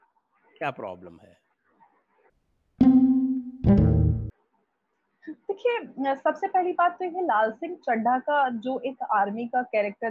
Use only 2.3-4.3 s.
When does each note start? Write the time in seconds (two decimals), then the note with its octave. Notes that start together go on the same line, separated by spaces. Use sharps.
2.81 B3 C4
3.64 D#1 A2 E3 G3
3.77 A1 D#2 A2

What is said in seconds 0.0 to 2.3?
क्या प्रॉब्लम है?